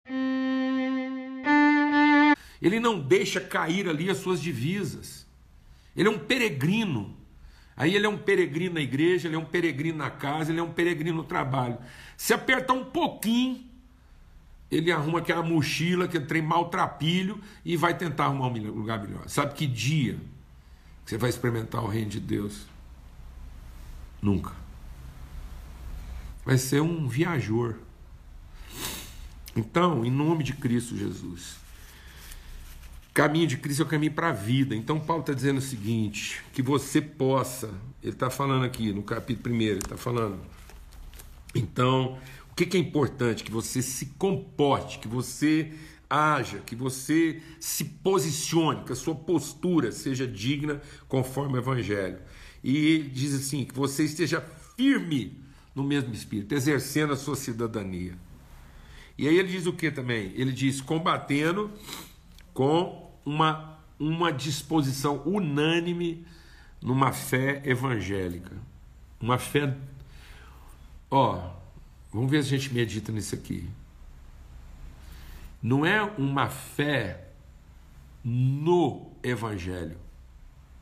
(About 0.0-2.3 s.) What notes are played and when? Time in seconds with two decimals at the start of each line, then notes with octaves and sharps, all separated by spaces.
0.09 C4
1.45 D4
1.92 D4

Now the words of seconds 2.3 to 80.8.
ele não deixa cair ali as suas divisas. Ele é um peregrino. Aí ele é um peregrino na igreja, ele é um peregrino na casa, ele é um peregrino no trabalho. Se apertar um pouquinho, ele arruma aquela mochila, aquele trem maltrapilho e vai tentar arrumar um lugar melhor. Sabe que dia você vai experimentar o reino de Deus? Nunca. Vai ser um viajor. Então, em nome de Cristo Jesus, caminho de Cristo é o caminho para a vida. Então, Paulo está dizendo o seguinte: que você possa, ele está falando aqui no capítulo 1, ele está falando. Então, que, que é importante? Que você se comporte, que você haja, que você se posicione, que a sua postura seja digna conforme o Evangelho. E ele diz assim: que você esteja firme no mesmo espírito, exercendo a sua cidadania. E aí ele diz o que também? Ele diz: combatendo com uma, uma disposição unânime numa fé evangélica. Uma fé. Ó, vamos ver se a gente medita nisso aqui não é uma fé no Evangelho,